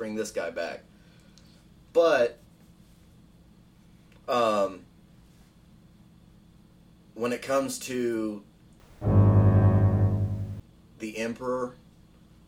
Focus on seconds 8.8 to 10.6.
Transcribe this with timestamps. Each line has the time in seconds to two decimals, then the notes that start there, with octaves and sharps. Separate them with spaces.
9.03 G#1 F#2